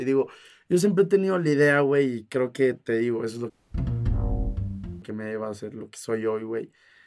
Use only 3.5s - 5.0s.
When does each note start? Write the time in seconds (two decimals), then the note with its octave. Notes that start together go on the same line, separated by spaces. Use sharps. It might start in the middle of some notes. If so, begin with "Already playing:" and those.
3.74 C3 E3
3.87 A#2
4.05 D#1 G#1
4.57 G2
4.84 F2